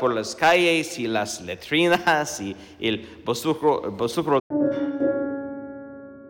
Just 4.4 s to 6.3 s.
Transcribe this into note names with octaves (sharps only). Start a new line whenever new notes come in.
D4
C#4
C#4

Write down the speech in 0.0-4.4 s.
por las calles y las letrinas y el bosúcro